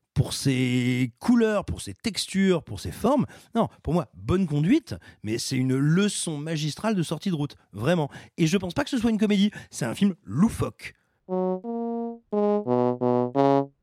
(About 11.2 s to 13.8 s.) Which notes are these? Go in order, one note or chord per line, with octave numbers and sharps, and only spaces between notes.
F#3
A#3
G#3
B2
B2
C#3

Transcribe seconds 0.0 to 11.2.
pour ses couleurs, pour ses textures, pour ses formes. Non, pour moi, bonne conduite, mais c'est une leçon magistrale de sortie de route, vraiment. Et je pense pas que ce soit une comédie, c'est un film loufoque,